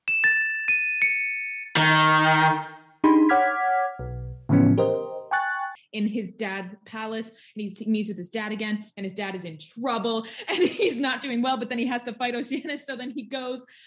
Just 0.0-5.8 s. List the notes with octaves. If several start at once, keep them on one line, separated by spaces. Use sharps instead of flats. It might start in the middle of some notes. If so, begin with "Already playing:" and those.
E7
A6
D#7
C#7
D#3
D4 D#4 G4 G#4 B5 C6
C#5 F#5 D6 F6 G#6 B6
B1
A2 C#3 E3 F3 B3 C#4
G4 A#4 C5 D#5
G5 G#5 C#6 F#6 A6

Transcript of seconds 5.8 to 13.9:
in his dad's palace, and he's, he meets with his dad again, and his dad is in trouble, and he's not doing well. But then he has to fight Oceanus, so then he goes.